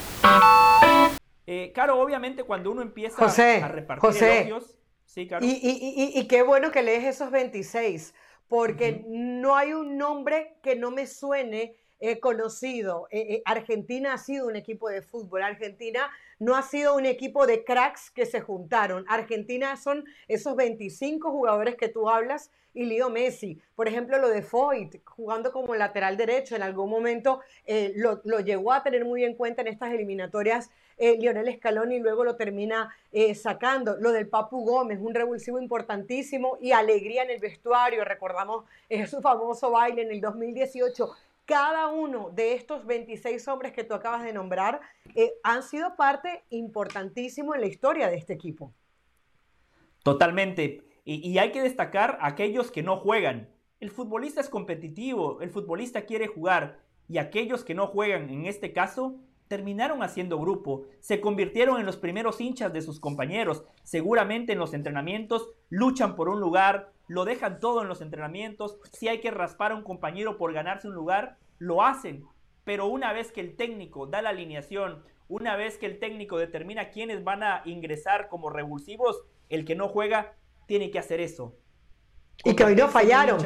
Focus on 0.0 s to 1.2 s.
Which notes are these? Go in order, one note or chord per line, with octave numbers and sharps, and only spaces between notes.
G3 B4 C#6 E6
A5
C#4 E4 D5